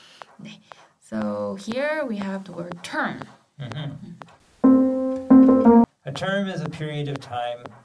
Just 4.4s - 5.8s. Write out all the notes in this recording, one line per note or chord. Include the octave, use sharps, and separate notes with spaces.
C4
C4
C4
A#3